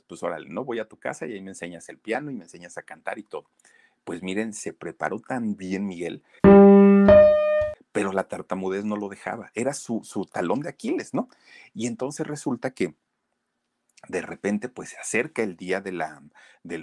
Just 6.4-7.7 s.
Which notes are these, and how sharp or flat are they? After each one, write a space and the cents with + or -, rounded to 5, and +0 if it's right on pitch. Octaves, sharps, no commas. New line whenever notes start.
G3 +25
D#5 -45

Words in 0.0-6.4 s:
pues órale, no voy a tu casa y ahí me enseñas el piano y me enseñas a cantar y todo. Pues miren, se preparó tan bien Miguel,